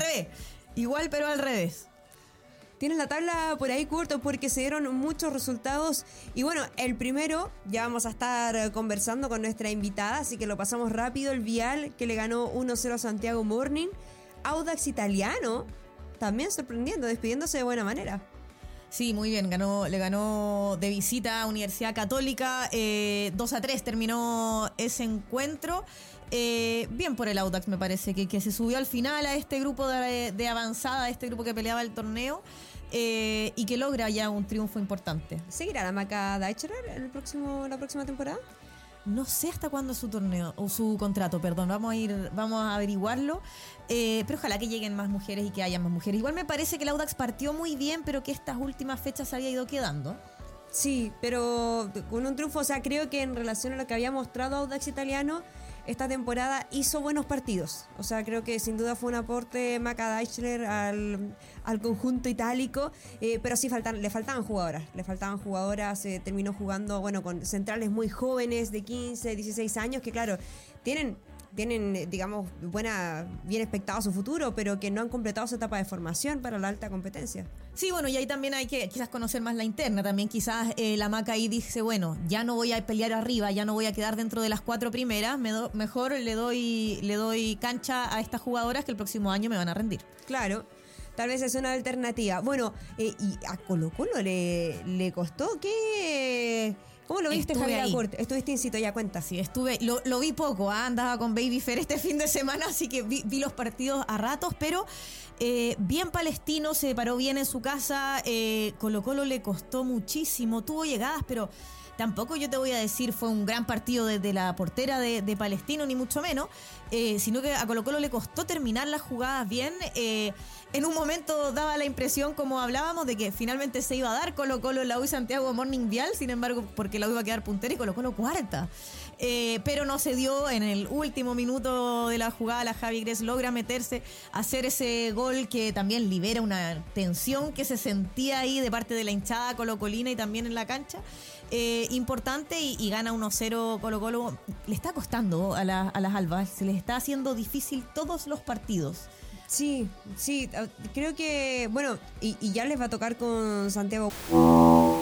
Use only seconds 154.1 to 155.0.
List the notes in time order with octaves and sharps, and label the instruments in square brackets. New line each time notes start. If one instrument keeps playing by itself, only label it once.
[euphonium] E2